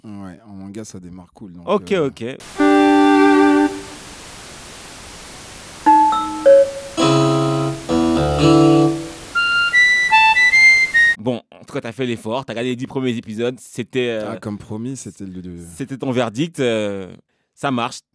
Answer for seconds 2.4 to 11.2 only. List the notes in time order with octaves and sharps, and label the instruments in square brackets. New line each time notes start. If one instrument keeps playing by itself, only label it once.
[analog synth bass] D4 [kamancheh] G4
[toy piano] D#4
E6
C#5
[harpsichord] C#3 C4 E4
E2
D2
D3 E3
[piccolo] F6
B6
A5
B6
C7
A#6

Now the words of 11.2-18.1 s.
Bon, en tout cas, t'as fait l'effort. T'as regardé les dix premiers épisodes. C'était, euh, Ah, comme promis, c'était le. c'était ton verdict. euh, ça marche.